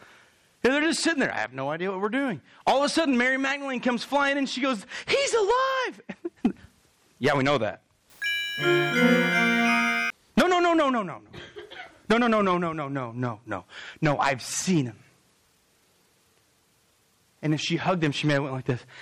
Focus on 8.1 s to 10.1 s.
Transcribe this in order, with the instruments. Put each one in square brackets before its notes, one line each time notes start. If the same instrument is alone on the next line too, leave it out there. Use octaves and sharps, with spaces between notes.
[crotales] G#6 D7 F#7
[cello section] D3 F4 [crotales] F6 G7
[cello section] F3 A#3 B3 [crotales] F#6 C7 F#7
[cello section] A#3 F5 [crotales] G6 D7
[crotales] D#6 C#7 D#7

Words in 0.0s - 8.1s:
And they're just sitting there. I have no idea what we're doing. All of a sudden, Mary Magdalene comes flying in. She goes, He's alive. yeah, we know that.